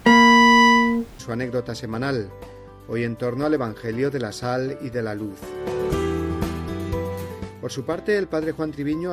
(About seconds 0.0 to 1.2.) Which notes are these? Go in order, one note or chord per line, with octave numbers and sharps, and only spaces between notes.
A#3 B5